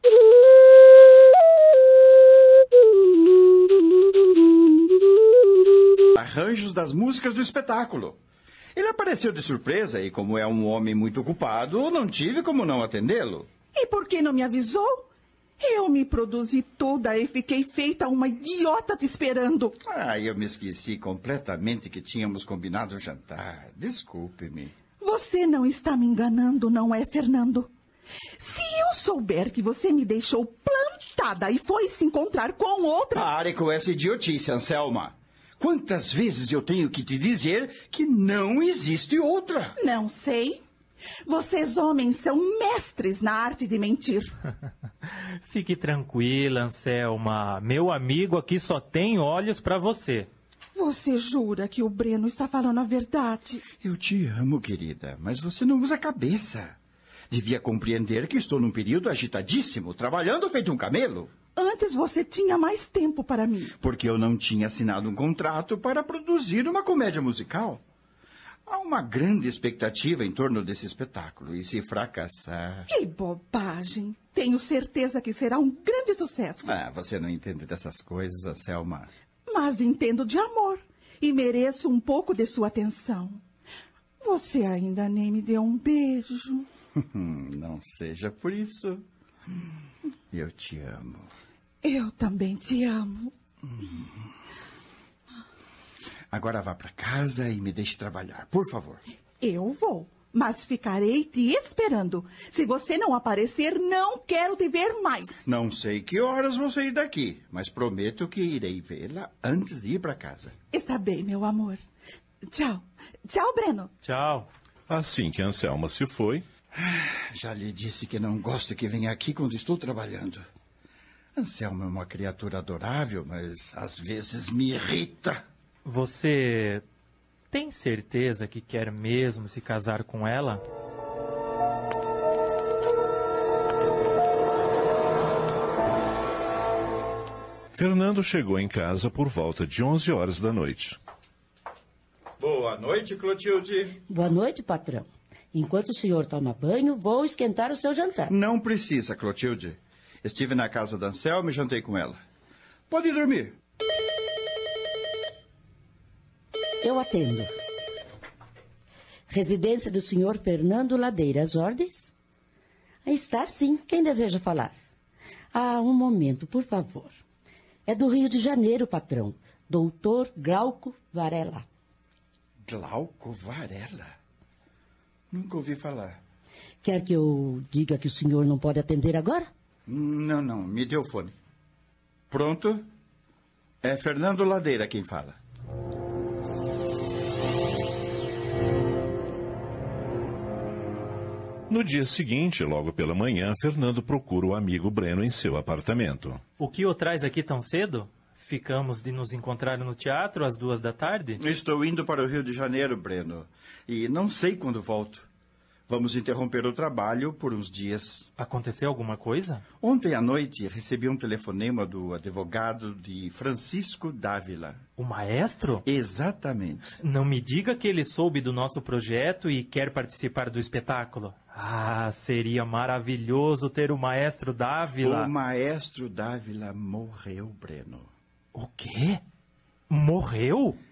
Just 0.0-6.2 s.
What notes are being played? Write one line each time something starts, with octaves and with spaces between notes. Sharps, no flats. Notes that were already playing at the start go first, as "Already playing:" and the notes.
B4
A4
B4
A4
B4
C5
F#5
E5
D#5
C5
B4
A4
G4
F#4
E4
F#4
G4
E4
F#4
G4
G4
F#4
E4
D#4
E4
F#4
G4
A4
B4
G4
F#4
G4
G4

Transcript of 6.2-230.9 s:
arranjos das músicas do espetáculo. Ele apareceu de surpresa e, como é um homem muito ocupado, não tive como não atendê-lo. E por que não me avisou? Eu me produzi toda e fiquei feita uma idiota te esperando. Ah, eu me esqueci completamente que tínhamos combinado um jantar. Desculpe-me. Você não está me enganando, não é, Fernando? Se eu souber que você me deixou plantada e foi se encontrar com outra. Pare com essa idiotice, Anselma. Quantas vezes eu tenho que te dizer que não existe outra? Não sei. Vocês homens são mestres na arte de mentir. Fique tranquila, Anselma. Meu amigo aqui só tem olhos para você. Você jura que o Breno está falando a verdade? Eu te amo, querida, mas você não usa a cabeça. Devia compreender que estou num período agitadíssimo, trabalhando feito um camelo. Antes você tinha mais tempo para mim. Porque eu não tinha assinado um contrato para produzir uma comédia musical. Há uma grande expectativa em torno desse espetáculo, e se fracassar. Que bobagem. Tenho certeza que será um grande sucesso. Ah, você não entende dessas coisas, Anselma. Mas entendo de amor e mereço um pouco de sua atenção. Você ainda nem me deu um beijo. não seja por isso. Eu te amo. Eu também te amo. Agora vá para casa e me deixe trabalhar, por favor. Eu vou, mas ficarei te esperando. Se você não aparecer, não quero te ver mais. Não sei que horas vou sair daqui, mas prometo que irei vê-la antes de ir para casa. Está bem, meu amor. Tchau. Tchau, Breno. Tchau. Assim que Anselma se foi, Já lhe disse que não gosto que venha aqui quando estou trabalhando. Anselmo é uma criatura adorável, mas às vezes me irrita. Você tem certeza que quer mesmo se casar com ela? Fernando chegou em casa por volta de 11 horas da noite. Boa noite, Clotilde. Boa noite, patrão. Enquanto o senhor toma banho, vou esquentar o seu jantar. Não precisa, Clotilde. Estive na casa da Anselma e jantei com ela. Pode dormir. Eu atendo. Residência do senhor Fernando Ladeira. As ordens? Está sim. Quem deseja falar? Ah, um momento, por favor. É do Rio de Janeiro, patrão. Doutor Glauco Varela. Glauco Varela? Nunca ouvi falar. Quer que eu diga que o senhor não pode atender agora? Não, não. Me dê o fone. Pronto? É Fernando Ladeira quem fala. No dia seguinte, logo pela manhã, Fernando procura o amigo Breno em seu apartamento. O que o traz aqui tão cedo? Ficamos de nos encontrar no teatro às duas da tarde? Estou indo para o Rio de Janeiro, Breno. E não sei quando volto. Vamos interromper o trabalho por uns dias. Aconteceu alguma coisa? Ontem à noite recebi um telefonema do advogado de Francisco Dávila. O maestro? Exatamente. Não me diga que ele soube do nosso projeto e quer participar do espetáculo. Ah, seria maravilhoso ter o maestro Dávila. O maestro Dávila morreu, Breno. O quê? Morreu?